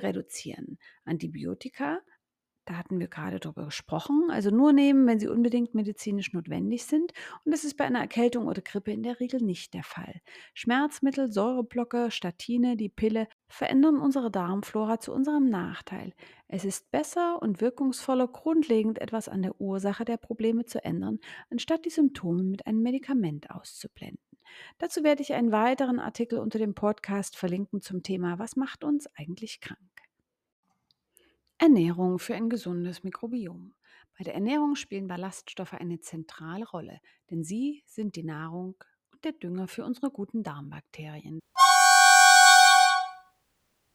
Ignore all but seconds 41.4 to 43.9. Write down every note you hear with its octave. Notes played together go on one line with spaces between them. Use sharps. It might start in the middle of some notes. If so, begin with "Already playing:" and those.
F#5 G5 C#6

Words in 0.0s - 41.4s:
reduzieren, Antibiotika, da hatten wir gerade drüber gesprochen. Also nur nehmen, wenn sie unbedingt medizinisch notwendig sind. Und das ist bei einer Erkältung oder Grippe in der Regel nicht der Fall. Schmerzmittel, Säureblocker, Statine, die Pille verändern unsere Darmflora zu unserem Nachteil. Es ist besser und wirkungsvoller, grundlegend etwas an der Ursache der Probleme zu ändern, anstatt die Symptome mit einem Medikament auszublenden. Dazu werde ich einen weiteren Artikel unter dem Podcast verlinken zum Thema Was macht uns eigentlich krank? Ernährung für ein gesundes Mikrobiom. Bei der Ernährung spielen Ballaststoffe eine zentrale Rolle, denn sie sind die Nahrung der Dünger für unsere guten Darmbakterien.